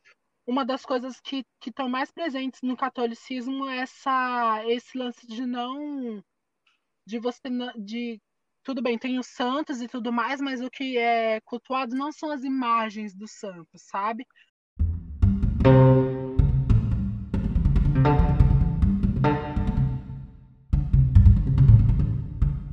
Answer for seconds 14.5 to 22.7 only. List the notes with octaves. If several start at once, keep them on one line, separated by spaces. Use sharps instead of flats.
E2
G2
A2
A2
C3
D3
C3
A2
G2
G2
A2
E3
D3
E3
D3
C3
D3
E3
D3
C3
D3
E3
G2
A2
C3
D3
G2
A2
C3
D3
C3
G2
G2
D3
C3
C3
A2
D3
E3
D3
D3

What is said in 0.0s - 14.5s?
uma das coisas que estão mais presentes no catolicismo é essa, esse lance de não. de você. não- de tudo bem, tem os santos e tudo mais, mas o que é cultuado não são as imagens dos santos, sabe?